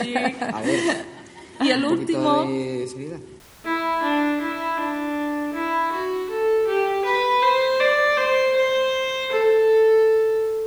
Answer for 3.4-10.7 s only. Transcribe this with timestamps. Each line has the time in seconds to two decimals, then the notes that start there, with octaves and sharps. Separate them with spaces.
3.64 E4
4.02 D4
4.40 E4
4.77 D4
5.53 E4
5.91 F#4
6.29 A4
6.67 G4
7.05 B4
7.42 C5
7.80 D5
8.17 C5
8.55 C5
9.31 A4